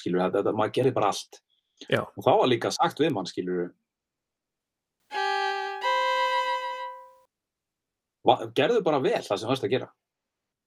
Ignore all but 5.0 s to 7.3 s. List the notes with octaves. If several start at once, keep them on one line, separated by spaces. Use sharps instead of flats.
G4 G#5
C5 B5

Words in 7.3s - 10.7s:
gerðu bara vel það sem þú varst að gera.